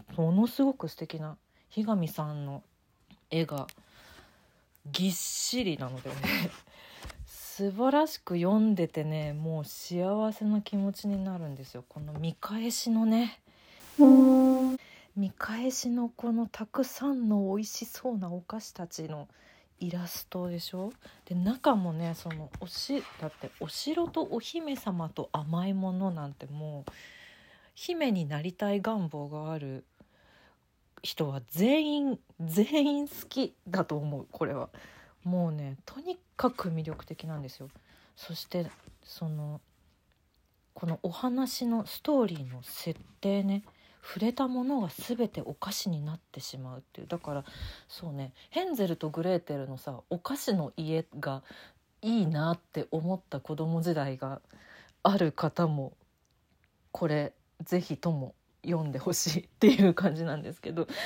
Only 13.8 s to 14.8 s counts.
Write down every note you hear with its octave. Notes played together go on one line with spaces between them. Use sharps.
D4
C4